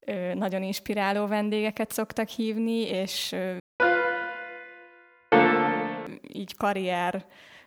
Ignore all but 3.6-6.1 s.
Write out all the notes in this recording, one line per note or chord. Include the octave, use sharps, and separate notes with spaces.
F4 B4
D3 F3 A3 A#3 A4